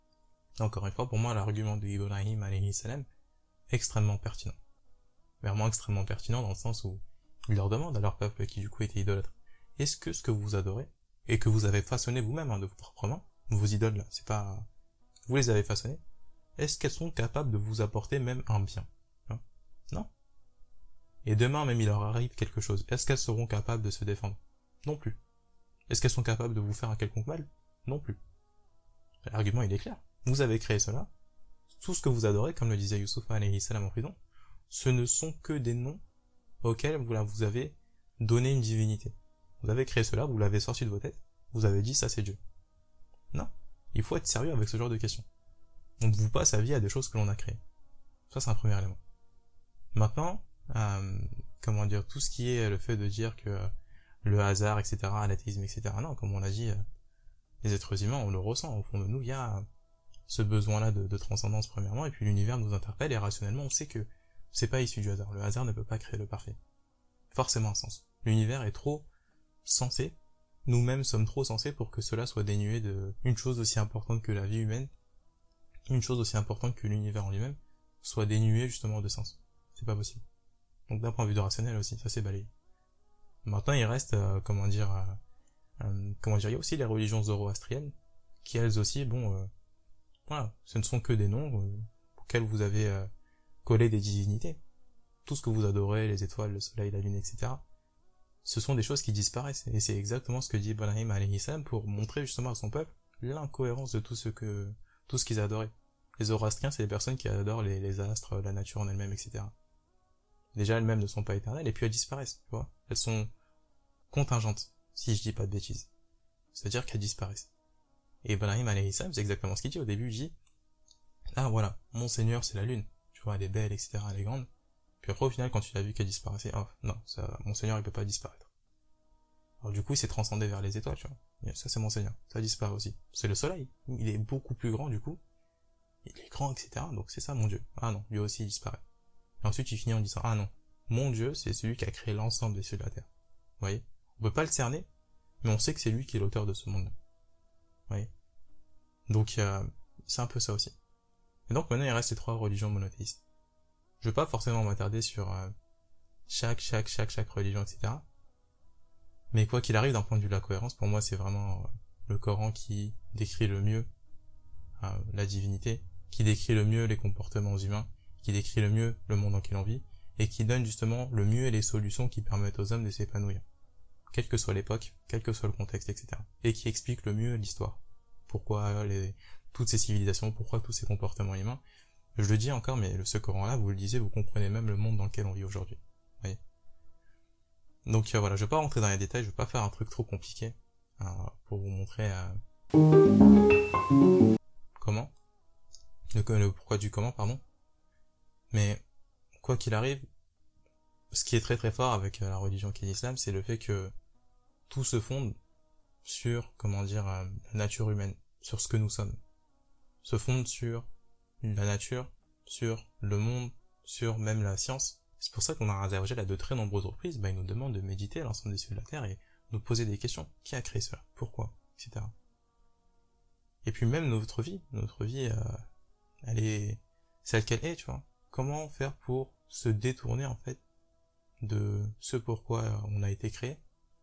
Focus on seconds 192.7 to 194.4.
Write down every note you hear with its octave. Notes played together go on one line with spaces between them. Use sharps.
D#3
G4
G#1
C#2
G#4
E7
C6
C#3
F#3
A2